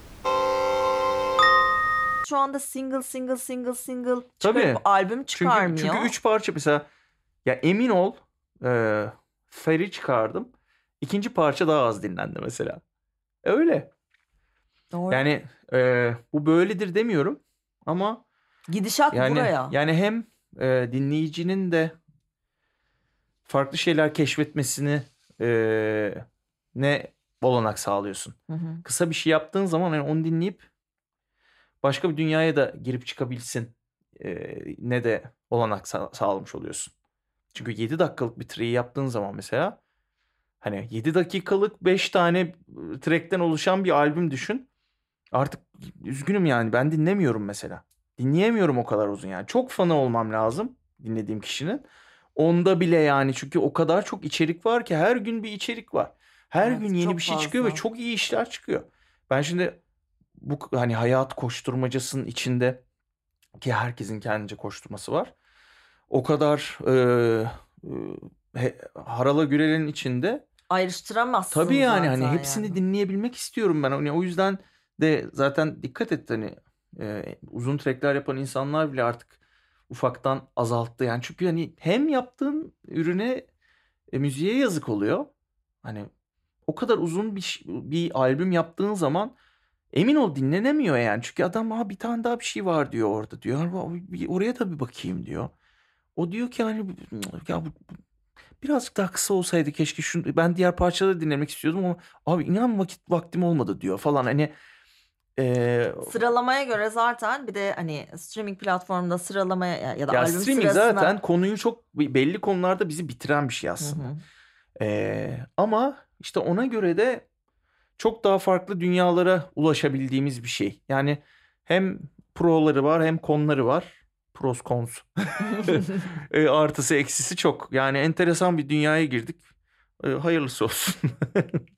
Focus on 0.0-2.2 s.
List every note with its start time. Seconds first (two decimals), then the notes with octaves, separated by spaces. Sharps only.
0.25 G2 C5
1.39 D#6 A#6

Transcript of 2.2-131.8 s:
şu anda single single single single çıkarıp Tabii. albüm Çünkü, çıkarmıyor. çünkü üç parça mesela ya emin ol e, Fer'i çıkardım. İkinci parça daha az dinlendi mesela. Öyle. Doğru. Yani e, bu böyledir demiyorum ama Gidişat yani buraya. yani hem e, dinleyicinin de farklı şeyler keşfetmesini e, ne olanak sağlıyorsun. Hı hı. Kısa bir şey yaptığın zaman yani onu dinleyip başka bir dünyaya da girip çıkabilsin e, ne de olanak sa- sağlamış oluyorsun. Çünkü 7 dakikalık bir treyi yaptığın zaman mesela hani 7 dakikalık 5 tane e, trackten oluşan bir albüm düşün. Artık üzgünüm yani ben dinlemiyorum mesela. Dinleyemiyorum o kadar uzun yani. Çok fanı olmam lazım dinlediğim kişinin. Onda bile yani çünkü o kadar çok içerik var ki her gün bir içerik var. Her Evet, gün yeni bir şey çıkıyor ve fazla. çok iyi işler çıkıyor. Ben şimdi bu hani hayat koşturmacasının içinde ki herkesin kendince koşturması var. O kadar e, e, Harala Gürel'in içinde Ayrıştıramazsın tabii yani hani hepsini yani. dinleyebilmek istiyorum ben. Hani o yüzden de zaten dikkat et hani e, uzun trackler yapan insanlar bile artık ufaktan azalttı. Yani çünkü hani hem yaptığın ürüne e, müziğe yazık oluyor. Hani o kadar uzun bir bir albüm yaptığın zaman emin ol dinlenemiyor yani. Çünkü adam ha bir tane daha bir şey var diyor orada diyor. "Ha, bir Oraya da bir bakayım diyor. O diyor ki hani ya bu- birazcık daha kısa olsaydı keşke şunu ben diğer parçaları dinlemek istiyordum ama abi inan vakit vaktim olmadı diyor falan hani e, Sıralamaya göre zaten bir de hani streaming platformunda sıralamaya ya- da ya albüm streaming sırasına... zaten konuyu çok belli konularda bizi bitiren bir şey Hı aslında. hı. Ee, ama işte ona göre de çok daha farklı dünyalara ulaşabildiğimiz bir şey. Yani hem proları var hem konları var. Pros cons. E, artısı eksisi çok. Yani enteresan bir dünyaya girdik. E, hayırlısı olsun.